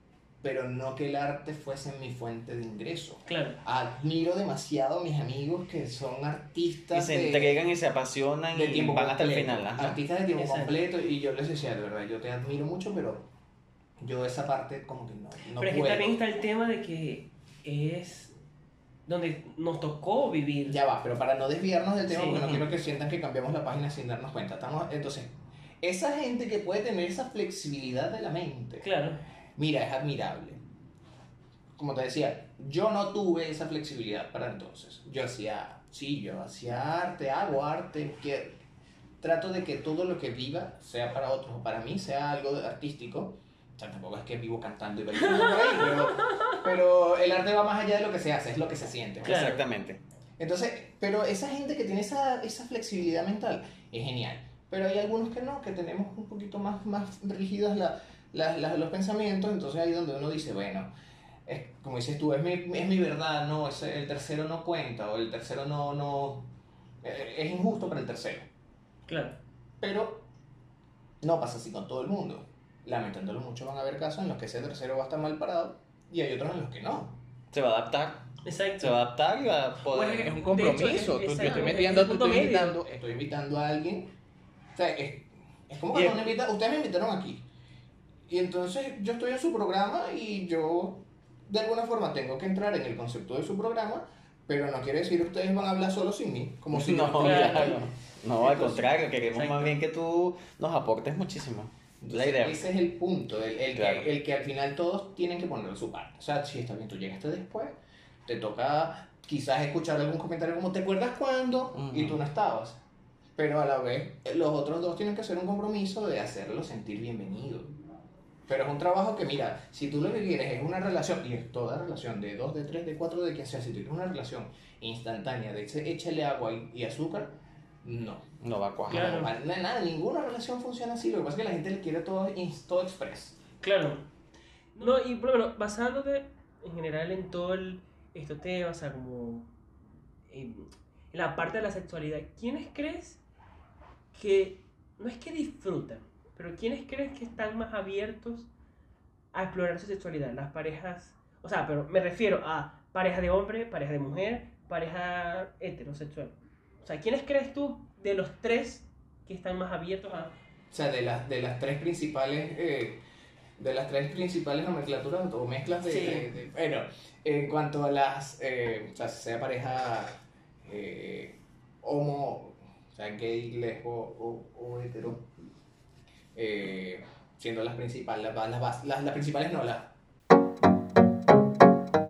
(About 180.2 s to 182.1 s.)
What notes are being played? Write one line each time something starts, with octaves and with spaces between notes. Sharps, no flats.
F3 A#3 C#4 F#4 A#4
F#2 D#3 A#3
A#2 F#3 A#3
C#2 C3 D#3 G#3 C#4
C#3 F#3 A#3 C#4 F4
D#3